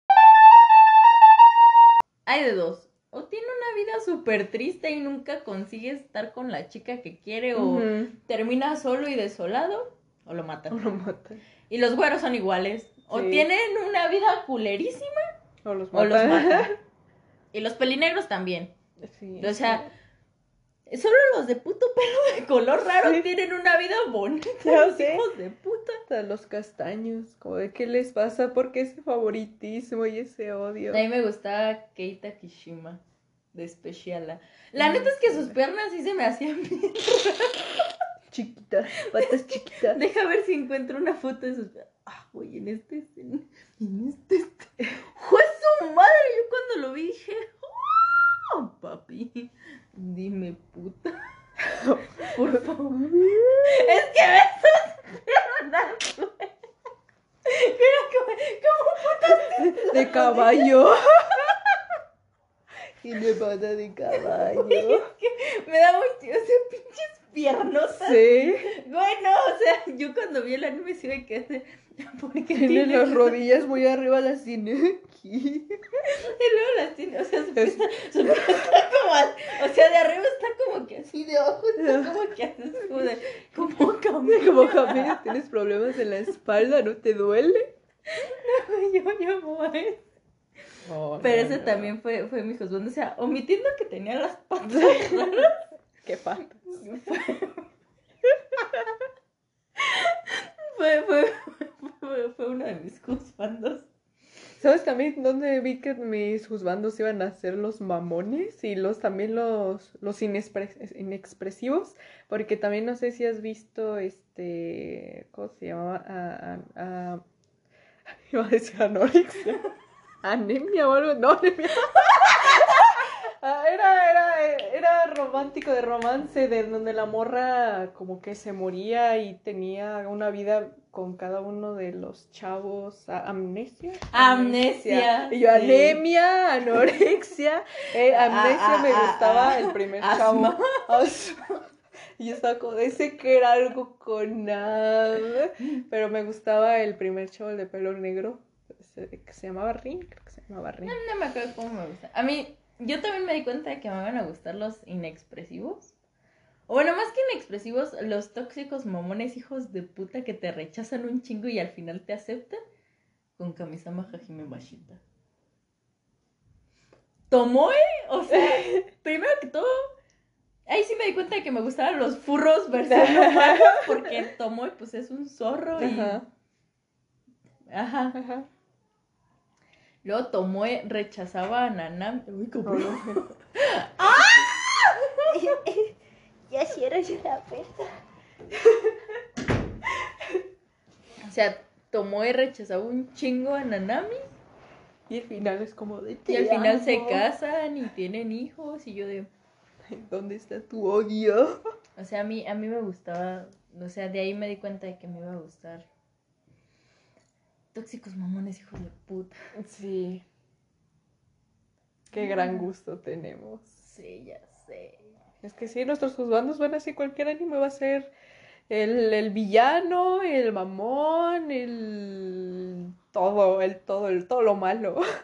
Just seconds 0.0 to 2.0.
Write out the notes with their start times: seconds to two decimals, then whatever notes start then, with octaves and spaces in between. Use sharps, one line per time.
0.10 G5
0.17 A5
0.34 A5
0.51 A#5
0.69 A5
0.87 A5
1.04 A#5
1.21 A5
1.39 A#5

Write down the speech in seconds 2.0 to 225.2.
hay de dos. O tiene una vida súper triste y nunca consigue estar con la chica que quiere, o termina solo y desolado, o lo O matan. lo matan. Y los güeros son iguales. O tienen una vida culerísima, O los o matan. los matan. Y los pelinegros también. Sí. O sea, solo los de puto pelo de color raro Sí. tienen una vida bonita. Ya los sé. hijos de puta. Hasta los castaños. Como de qué les pasa, porque ese favoritismo y ese odio. A mí me gustaba Keita Kishima de Speciala. La neta es que sus piernas sí se me hacían bien. Chiquitas, patas chiquitas. Deja ver si encuentro una foto de sus piernas. Ah, güey, en este. En, en este. este. ¡Fue su madre! Yo cuando lo vi dije. ¡Oh, papi! Dime puta. Por favor. Es que sus piernas, güey. Mira como, De caballo. y de pata de caballo. Me da mucho, o sea, pinches piernotas. Sí. Bueno, o sea, yo cuando vi el anime sí me quedé. ¿Por qué Tiene las rodillas muy arriba, las tiene aquí. Y luego las tiene, o sea, su pie está, su pie está como, o sea, de arriba está como que así, de abajo está como que así, como de, como camina. Como tienes problemas en la espalda, ¿no te duele? Yo llamo a él. Pero ese también fue, fue mi husband, o sea, omitiendo que tenía las patas Qué patas. Fue, fue, fue, fue uno de mis husbandos. ¿Sabes también dónde vi que mis juzgandos iban a ser los mamones y los también los, los inexpres- inexpresivos? Porque también no sé si has visto este. ¿Cómo se llamaba? Iba a decir anorexia. Anemia o algo. No, anemia. Ah, Era, era, era romántico de romance, de donde la morra como que se moría y tenía una vida con cada uno de los chavos. A- ¿Amnesia? Amnesia, Y yo, sí. anemia, anorexia. Eh, amnesia Ah, ah, me ah, gustaba ah. el primer Asma. chavo. Y yo estaba como, ese que era algo con nada. Pero me gustaba el primer chavo, el de pelo negro. Que se llamaba Rin, creo que se llamaba Rin. No me acuerdo cómo me gusta. A mí, yo también me di cuenta de que me van a gustar los inexpresivos. O bueno, más que inexpresivos, los tóxicos mamones hijos de puta que te rechazan un chingo y al final te aceptan. Con Kamisama Hajime Mashita. Tomoe, o sea, primero que todo, ahí sí me di cuenta de que me gustaban los furros versión humanos, porque Tomoe pues es un zorro y... Ajá. Ajá. Ajá. Luego Tomoe rechazaba a Nanami. Uy, Oh, cómo- no. Ya cierro yo la puerta. O sea, Tomoe rechazaba un chingo a Nanami. Y al final es como de Y "Te al final se amo". casan y tienen hijos. Y yo de. ¿Dónde está tu odio? O sea, a mí, a mí me gustaba. O sea, de ahí me di cuenta de que me iba a gustar. Tóxicos mamones, hijos de puta. Sí. Qué gran gusto tenemos. Sí, ya sé. Es que sí, nuestros juzgandos van así, cualquier anime va a ser el, el villano, el mamón, el todo, el todo, el todo lo malo.